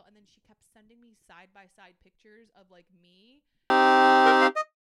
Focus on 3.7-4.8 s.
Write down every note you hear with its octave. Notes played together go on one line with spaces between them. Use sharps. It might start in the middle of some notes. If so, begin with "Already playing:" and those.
Already playing: C4 D#4 G4
A#4
F5
D#5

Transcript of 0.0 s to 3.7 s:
And then she kept sending me side by side pictures of like me